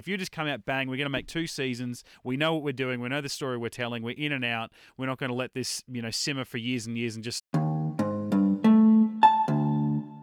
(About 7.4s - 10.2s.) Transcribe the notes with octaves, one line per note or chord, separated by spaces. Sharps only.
D#2
G#2
G2
A3
A5
D2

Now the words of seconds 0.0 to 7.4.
If you just come out bang, we're going to make two seasons. We know what we're doing. We know the story we're telling. We're in and out. We're not going to let this you know simmer for years and years and just